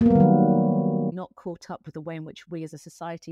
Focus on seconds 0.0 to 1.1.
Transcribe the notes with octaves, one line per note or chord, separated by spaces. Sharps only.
D#3 F#3 G3 A#3 B3